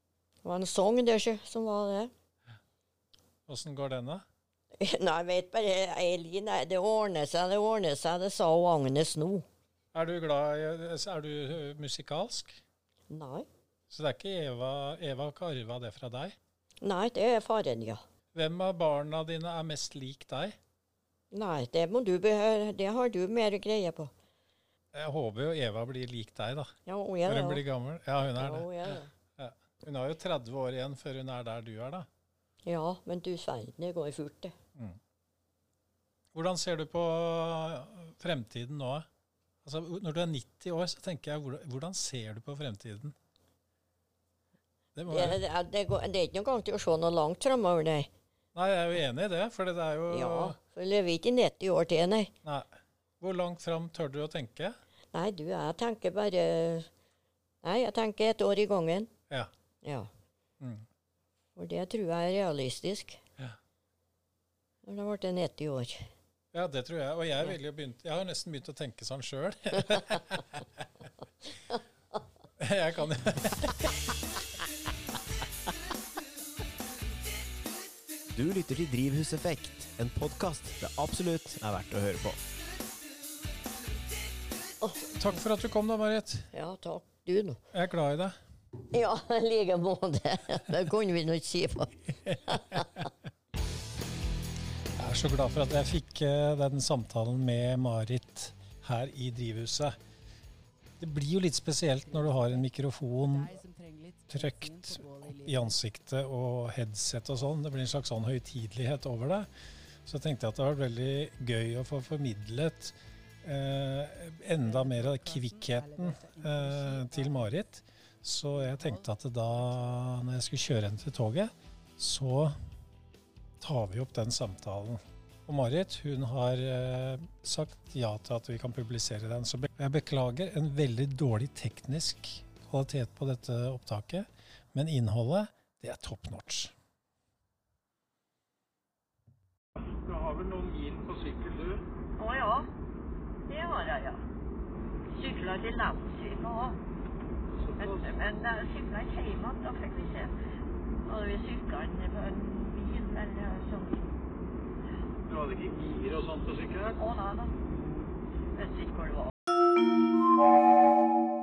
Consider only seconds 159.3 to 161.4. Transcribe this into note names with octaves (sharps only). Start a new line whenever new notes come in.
F4 F5 E6
A#3 E4
C6
D5 F#5 G#5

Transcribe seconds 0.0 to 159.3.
Det var en sang der som var det. Åssen går den, da? Nei, jeg vet bare Eileen, det ordner seg, det ordner seg. Det sa Agnes nå. Er du glad i Er du musikalsk? Nei. Så det er ikke Eva Eva har ikke arva det fra deg? Nei, det er faren, ja. Hvem av barna dine er mest lik deg? Nei, det må du. Det har du mer greie på. Jeg håper jo Eva blir lik deg, da. Ja, hun er Når hun blir gammel. Ja, hun er Ja, det. hun er det. Ja. Hun har jo 30 år igjen før hun er der du er, da. Ja, men du verden, det går fort, det. Hvordan ser du på fremtiden nå? Altså, når du er 90 år, så tenker jeg, hvordan, ser du på fremtiden? Det Det, det, det, går, det er ikke noen gang til å se noe langt framover, nei. Nei, jeg er jo enig i det, for det er jo Ja, for vi lever ikke i 90 år til, nei. Nei. Hvor langt fram tør du å tenke? Nei, du, jeg tenker bare Nei, jeg tenker et år i gangen. Ja. Ja. Mm. For det tror jeg er realistisk. Ja. Når det ble 90 år. ja, det tror jeg. Og jeg, vil jo begynt, jeg har nesten begynt å tenke sånn sjøl. jeg kan Du lytter til Drivhuseffekt, en podkast det absolutt er verdt å høre på. Takk for at du kom da, Marit. Ja, takk. Du nå. Jeg er glad i deg. Ja, i like måte. Det kunne vi nå ikke si på. Jeg er så glad for at jeg fikk eh, den samtalen med Marit her i drivhuset. Det blir jo litt spesielt når du har en mikrofon Trøkt i ansiktet og headset og sånn. Det blir en slags sånn høytidelighet over det. Så jeg tenkte at det var veldig gøy å få formidlet eh, enda mer av kvikkheten eh, til Marit. Så jeg tenkte at da, når jeg skulle kjøre henne til toget, så tar vi opp den samtalen. Og Marit hun har eh, sagt ja til at vi kan publisere den. Så jeg beklager en veldig dårlig teknisk kvalitet på dette opptaket, men innholdet, det er top notch. Du har vel noen mil på sykkel, du? Å ja, det har jeg, ja. Sykla til Landsyn òg. Men jeg sykla ikke hjem igjen, da fikk vi se. Og vi sykla på en bil eller sånn. Du hadde ikke gir og sånt på sykkelen? Å nei da. Visste ikke hvor det